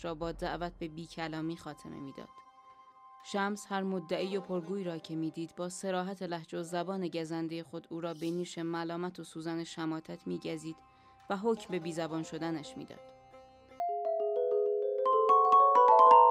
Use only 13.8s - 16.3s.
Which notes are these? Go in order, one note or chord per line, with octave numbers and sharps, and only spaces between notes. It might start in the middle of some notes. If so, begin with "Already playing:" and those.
Already playing: F5
G#4
E5
G#4
B4
G#4
G#4
C5
C5
C6
A4
F#5 C#6
F#5
C#6
C#5
B4 B5
E5 A5
C6
B4 A#5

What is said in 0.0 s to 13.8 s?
را با دعوت به بی کلامی خاتمه می‌داد. شمس هر مدعی و پرگوی را که می‌دید با سراحت لحج و زبان گزنده خود او را به نیش ملامت و سوزن شماتت میگزید و حکم به بیزبان شدنش می‌داد.